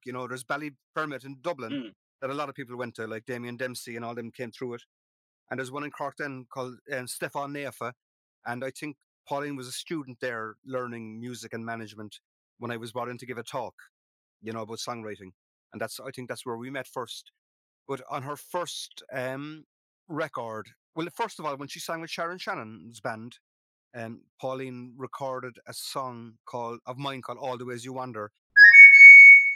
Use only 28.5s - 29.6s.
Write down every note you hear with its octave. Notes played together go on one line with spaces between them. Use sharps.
G#6
A#6
C#7
C#7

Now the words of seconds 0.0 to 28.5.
You know, there's Ballyfermot in Dublin Mm. that a lot of people went to, like Damien Dempsey and all them came through it. And there's one in Cork then called um, Stiofáin Naofa, and I think Pauline was a student there learning music and management when I was brought in to give a talk, you know, about songwriting, and that's I think that's where we met first. But on her first um, record, well, first of all, when she sang with Sharon Shannon's band, um, Pauline recorded a song called of mine called "All the Ways You Wander"